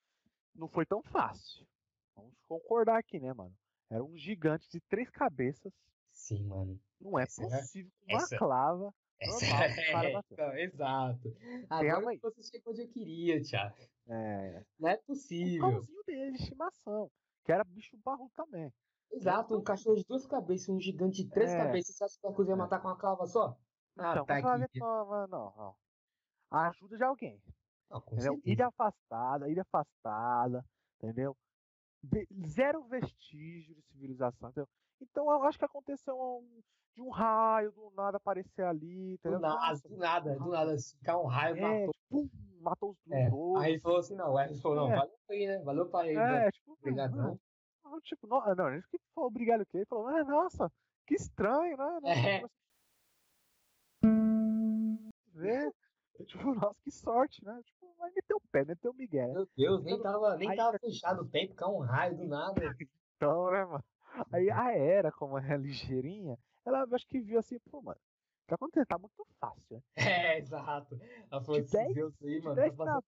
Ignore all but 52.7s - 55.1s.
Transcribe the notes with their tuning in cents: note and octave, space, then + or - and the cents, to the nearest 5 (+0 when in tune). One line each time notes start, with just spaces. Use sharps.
A3 +0